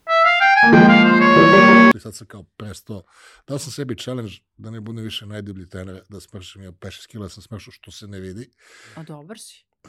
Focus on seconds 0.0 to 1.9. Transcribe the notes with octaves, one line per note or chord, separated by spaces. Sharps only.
E5
F5
G5
G#5
A#3
F3 G#3 G5
F5
C5
C#5
E3 G3
G3 A#3
G3 A#3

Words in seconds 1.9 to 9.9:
i sad sam kao presto. Dao sam sebi challenge da ne budem više najdublji trener, da smršim, ja 5-6 kila sam smršao što se ne vidi. A dobar si.